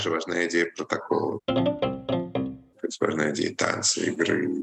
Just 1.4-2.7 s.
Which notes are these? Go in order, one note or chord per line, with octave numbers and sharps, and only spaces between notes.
C4 F4
C3 F3
D4
C2 C4
C3 F3
C2